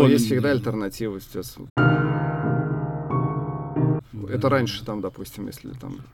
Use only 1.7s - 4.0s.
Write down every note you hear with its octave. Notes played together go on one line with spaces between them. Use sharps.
C#2 C3 D#3 F6
C#2 C3 D#3
C#2 C3 D#3 C#6
C3 D#3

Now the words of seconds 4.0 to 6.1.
Да. Это раньше там, допустим, если там